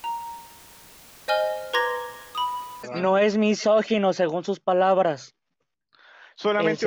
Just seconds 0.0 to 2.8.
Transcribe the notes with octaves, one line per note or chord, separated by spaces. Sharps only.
A#5
C5 D#5 G#5 F6 G7
B4 A#5 C6 D6 G#6 A#6
B5 D#6